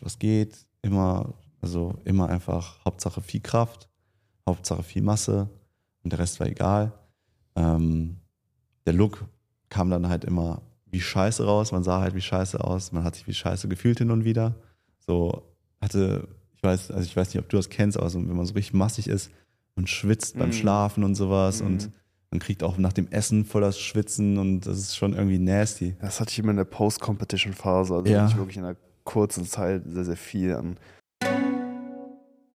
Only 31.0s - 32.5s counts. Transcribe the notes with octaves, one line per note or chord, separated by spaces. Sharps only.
B3 C#4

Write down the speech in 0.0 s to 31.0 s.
was geht. Immer, also immer einfach Hauptsache viel Kraft, Hauptsache viel Masse und der Rest war egal. Ähm, der Look kam dann halt immer wie scheiße raus, man sah halt wie scheiße aus, man hat sich wie scheiße gefühlt hin und wieder. So hatte, ich weiß, also ich weiß nicht, ob du das kennst, aber so, wenn man so richtig massig ist, und schwitzt beim Mhm. Schlafen und sowas Mhm. und man kriegt auch nach dem Essen voll das Schwitzen und das ist schon irgendwie nasty. Das hatte ich immer in der Post-Competition-Phase, also Ja. ich wirklich in einer kurzen Zeit sehr, sehr viel an